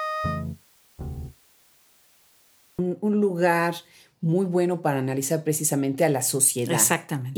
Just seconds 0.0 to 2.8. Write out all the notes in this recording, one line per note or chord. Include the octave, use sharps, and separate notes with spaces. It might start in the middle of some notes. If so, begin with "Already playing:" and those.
Already playing: D#5
F2 C#3 E3 A3
E1 D2 C3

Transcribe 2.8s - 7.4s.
lugar muy bueno para analizar precisamente a la sociedad. Exactamente.